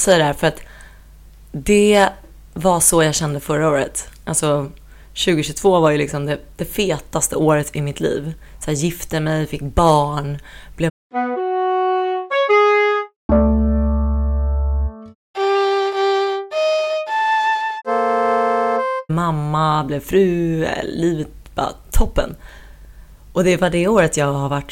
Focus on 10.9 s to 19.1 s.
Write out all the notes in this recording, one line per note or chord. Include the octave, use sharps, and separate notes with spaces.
B3
F#4
C#5
G#4
C#2 A3 D5
G4
G4
D#5
A5
A#3 A4 C5
C5